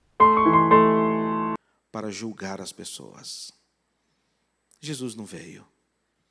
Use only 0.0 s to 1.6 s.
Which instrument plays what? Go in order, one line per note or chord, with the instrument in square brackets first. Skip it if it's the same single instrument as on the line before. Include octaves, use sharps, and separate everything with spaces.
[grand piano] A3 C6
C#6
E3
C6
A3 C6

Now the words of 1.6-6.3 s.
para julgar as pessoas. Jesus não veio.